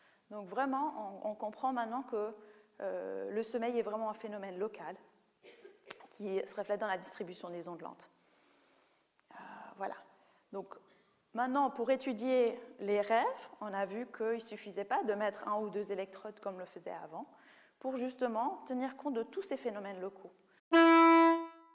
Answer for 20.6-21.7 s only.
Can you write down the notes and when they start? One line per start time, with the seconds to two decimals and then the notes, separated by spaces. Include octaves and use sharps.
20.73 E4